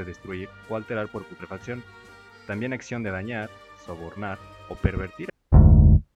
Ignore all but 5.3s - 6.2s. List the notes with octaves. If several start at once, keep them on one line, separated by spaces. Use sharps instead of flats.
F1 D2 G#2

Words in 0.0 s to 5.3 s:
destruir o alterar por putrefacción. También acción de dañar, sobornar o pervertir